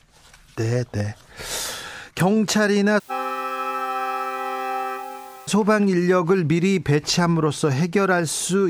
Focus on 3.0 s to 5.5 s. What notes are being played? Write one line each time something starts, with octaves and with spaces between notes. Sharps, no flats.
C4 G4 G5 G#5 E6